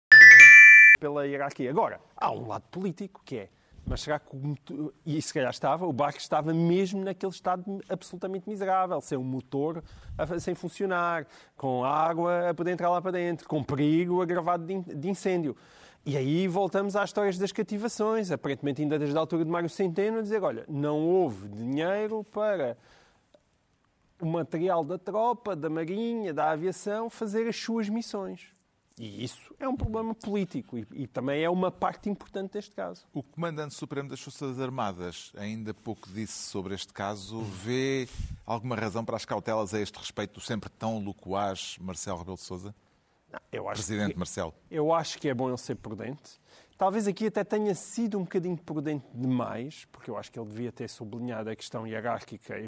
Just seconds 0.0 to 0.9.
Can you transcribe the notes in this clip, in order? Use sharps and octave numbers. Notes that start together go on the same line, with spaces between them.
A6
B6
C#7
D7